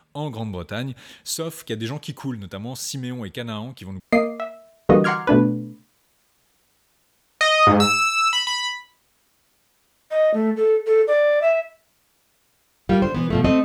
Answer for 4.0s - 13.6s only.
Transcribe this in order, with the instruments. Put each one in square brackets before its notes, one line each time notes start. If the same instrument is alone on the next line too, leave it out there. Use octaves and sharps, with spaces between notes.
[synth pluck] A#3 D#5 D6 C7
E5
D3 E3 G3 A#3 F#4 D#5
F#5 A#5 C6 D6 F6 G#6
B2 A3 D4 B4
[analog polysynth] D#5
G#2
E6
B5
B5
[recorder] D#5
A3
A4
A4
D5
E5
[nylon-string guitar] G3 A#3 F4
D3 C5
B2 E3 B3
B2 F3 A3
A3 C4 A4 D#5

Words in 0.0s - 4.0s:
en Grande-Bretagne. Sauf qu'il y a des gens qui coulent, notamment Siméon et Canaan, qui vont nous